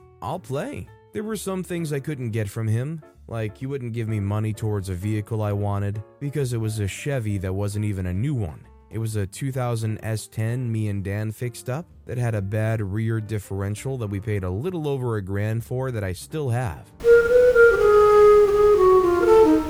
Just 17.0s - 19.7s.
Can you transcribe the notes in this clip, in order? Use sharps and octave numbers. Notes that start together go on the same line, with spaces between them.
A#4
A#4
B4
A#4
G4
G#4
G4
G#4
F#4
F4
A#4
A4
D#4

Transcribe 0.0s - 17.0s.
I'll play. There were some things I couldn't get from him, like he wouldn't give me money towards a vehicle I wanted because it was a Chevy that wasn't even a new one. It was a 2000 S10 me and Dan fixed up that had a bad rear differential that we paid a little over a grand for that I still have.